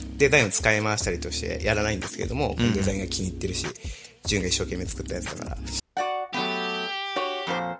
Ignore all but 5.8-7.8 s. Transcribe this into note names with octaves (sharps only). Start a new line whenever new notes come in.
F#4 D5 F#5
F#3 A3 B3 G4
F#4 C#5
F2 A#2 C5